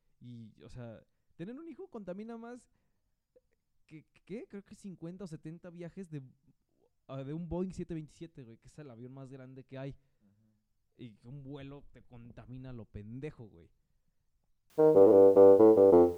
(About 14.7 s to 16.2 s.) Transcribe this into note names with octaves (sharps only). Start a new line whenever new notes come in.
D#3
G2
A2
G2
G2
A2
G2
F2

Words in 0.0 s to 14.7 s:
Y, o sea, tener un hijo contamina más ¿qué? Creo que 50 o 70 viajes de, ah, de un Boeing 727, güey, que es el avión más grande que hay. Y que un vuelo te contamina lo pendejo, güey.